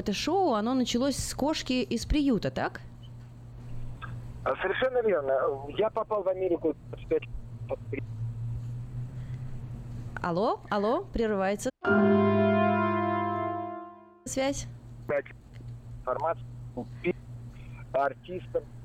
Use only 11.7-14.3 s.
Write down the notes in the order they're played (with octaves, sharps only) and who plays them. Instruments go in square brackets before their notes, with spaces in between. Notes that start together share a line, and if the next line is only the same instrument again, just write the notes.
[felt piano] G#2 G4 F6 [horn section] E4 F4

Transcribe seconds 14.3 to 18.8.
связь. дать артистам,